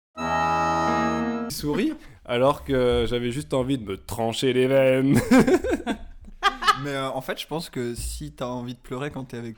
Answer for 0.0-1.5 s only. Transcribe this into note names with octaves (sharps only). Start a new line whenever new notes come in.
E2 C#4 E4 D#5 E6
A#3